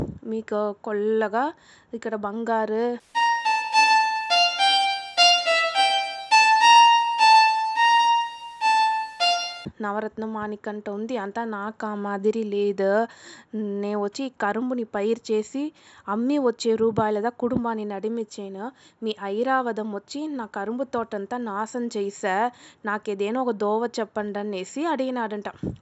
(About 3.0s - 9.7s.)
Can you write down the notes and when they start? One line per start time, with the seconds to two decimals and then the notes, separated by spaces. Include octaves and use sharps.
3.15 A#5
3.45 A5
3.73 A5
4.30 F5
4.59 G5
5.18 F5
5.46 E5
5.75 G5
6.32 A5
6.61 A#5
7.19 A5
7.76 A#5
8.62 A5
9.20 F5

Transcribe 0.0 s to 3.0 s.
మీకు కొల్లగా ఇక్కడ బంగారు